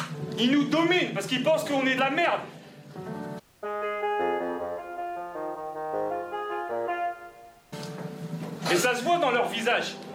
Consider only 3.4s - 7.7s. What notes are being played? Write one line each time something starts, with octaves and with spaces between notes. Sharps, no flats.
G#3
G#4
G#4
F2
F2
F2
F4
F4
F3
D#3
D#3
D#3
G#2
F4
G#4
F4
A#2
F4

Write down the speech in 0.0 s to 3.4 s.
Ils nous dominent parce qu'ils pensent qu'on est de la merde.